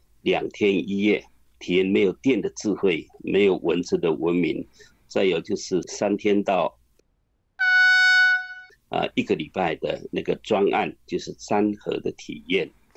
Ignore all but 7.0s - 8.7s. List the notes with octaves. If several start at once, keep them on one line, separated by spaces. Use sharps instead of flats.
F#5